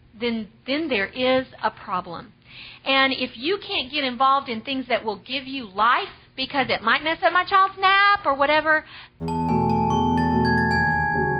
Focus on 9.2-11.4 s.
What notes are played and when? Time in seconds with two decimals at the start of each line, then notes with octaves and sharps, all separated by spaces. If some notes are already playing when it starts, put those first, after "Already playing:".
Already playing: E2
9.28 A5
9.49 B2 A3 G#5
9.70 A5
9.90 E2 C#6
10.18 A5 A6
10.31 B2 A3
10.45 G#6
10.58 A6
10.71 D#2 G#5 G#6
11.14 C#3 F#3